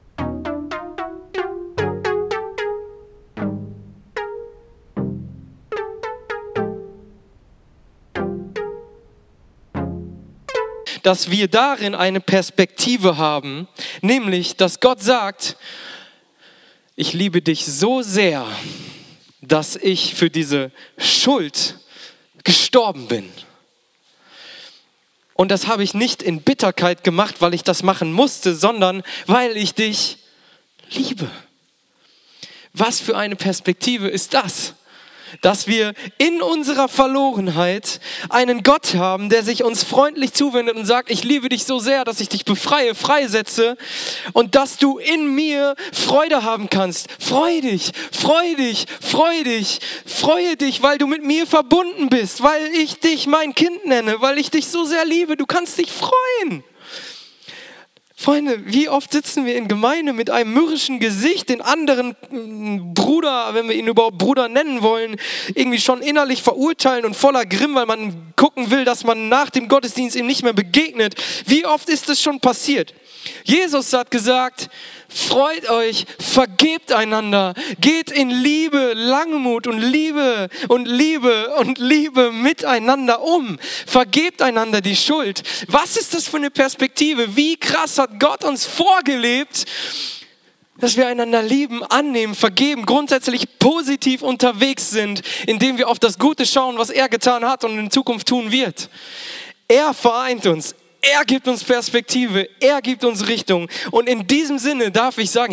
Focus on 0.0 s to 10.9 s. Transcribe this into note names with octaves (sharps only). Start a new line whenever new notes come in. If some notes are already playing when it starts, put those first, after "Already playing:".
E2 B2 F#3 C#4 D#4
D4 E4
D#4 F4
E4 F#4
F#4
F4 G4
G2 D3 F#3 G#4 A#4
F#4 G#4
G4 A4
G#4 A#4
G#2 D#3 G3
G#4 A#4
F2 C3 D#3 G3
G#4
G4 A4
A4 B4
G#4 A#4
A2 F3 G#3 G4 A4
F2 C3 E3 G3 F4 G4
G#4 A#4
F2 C#3 F3 G#3
C5
A4 B4